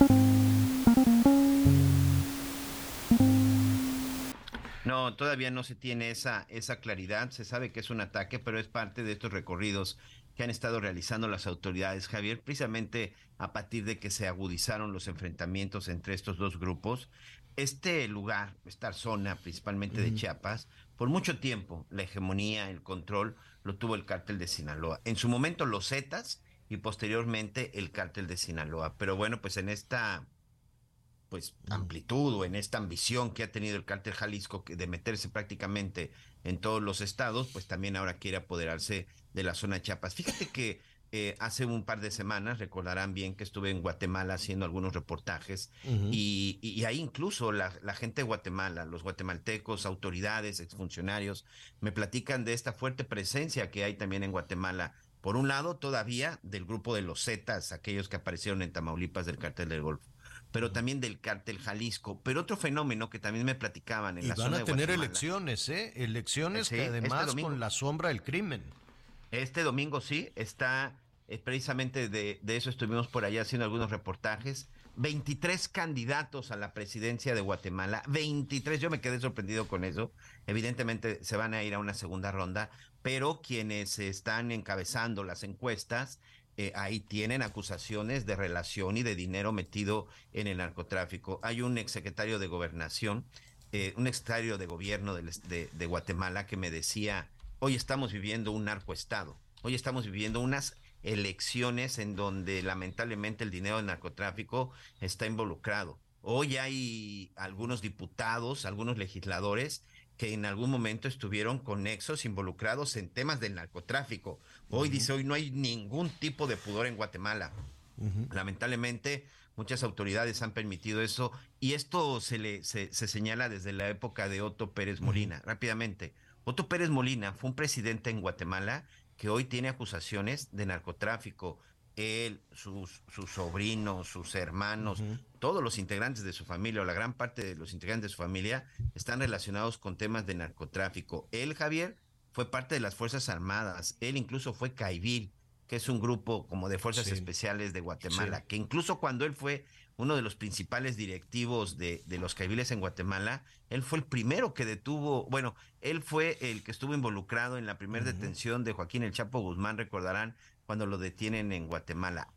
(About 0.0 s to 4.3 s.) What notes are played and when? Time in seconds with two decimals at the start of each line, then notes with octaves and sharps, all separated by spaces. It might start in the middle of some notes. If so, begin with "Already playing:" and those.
0.01 C#4
0.09 G#2 C4
0.87 A#3
0.97 C4
1.06 A#3
1.25 C#4
1.65 F#2 C#3
3.11 A#3
3.19 G#2 C4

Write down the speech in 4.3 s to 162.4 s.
No, todavía no se tiene esa, esa claridad. Se sabe que es un ataque, pero es parte de estos recorridos que han estado realizando las autoridades, Javier, precisamente a partir de que se agudizaron los enfrentamientos entre estos dos grupos. Este lugar, esta zona principalmente de Chiapas, por mucho tiempo la hegemonía, el control, lo tuvo el cártel de Sinaloa. En su momento los Zetas y posteriormente el cártel de Sinaloa. Pero bueno, pues en esta pues amplitud o en esta ambición que ha tenido el cártel Jalisco de meterse prácticamente en todos los estados, pues también ahora quiere apoderarse de la zona de Chiapas. Fíjate que eh, hace un par de semanas, recordarán bien que estuve en Guatemala haciendo algunos reportajes y, y, ahí incluso la, la, gente de Guatemala, los guatemaltecos, autoridades, exfuncionarios, me platican de esta fuerte presencia que hay también en Guatemala. Por un lado, todavía del grupo de los Zetas, aquellos que aparecieron en Tamaulipas del cártel del Golfo pero también del cártel Jalisco. Pero otro fenómeno que también me platicaban en y la van a tener elecciones, ¿eh? Elecciones que este además con la sombra del crimen. Este domingo sí, está eh, precisamente de, de, eso estuvimos por allá haciendo algunos reportajes. 23 candidatos a la presidencia de Guatemala, 23, yo me quedé sorprendido con eso. Evidentemente se van a ir a una segunda ronda, pero quienes están encabezando las encuestas eh, ahí tienen acusaciones de relación y de dinero metido en el narcotráfico. Hay un exsecretario de gobernación, eh, un exsecretario de gobierno de, de, de, Guatemala que me decía, hoy estamos viviendo un narcoestado, hoy estamos viviendo unas elecciones en donde lamentablemente el dinero del narcotráfico está involucrado. Hoy hay algunos diputados, algunos legisladores que en algún momento estuvieron conexos, involucrados en temas del narcotráfico. Hoy dice, hoy no hay ningún tipo de pudor en Guatemala. Lamentablemente, muchas autoridades han permitido eso y esto se le se, se señala desde la época de Otto Pérez Molina. Rápidamente, Otto Pérez Molina fue un presidente en Guatemala que hoy tiene acusaciones de narcotráfico, él, sus, sus sobrinos, sus hermanos, uh -huh. todos los integrantes de su familia o la gran parte de los integrantes de su familia están relacionados con temas de narcotráfico. Él, Javier, fue parte de las Fuerzas Armadas, él incluso fue Caibil, que es un grupo como de fuerzas sí. especiales de Guatemala, sí. que incluso cuando él fue uno de los principales directivos de, de los caibiles en Guatemala, él fue el primero que detuvo, bueno, él fue el que estuvo involucrado en la primera uh -huh. detención de Joaquín El Chapo Guzmán, recordarán, cuando lo detienen en Guatemala.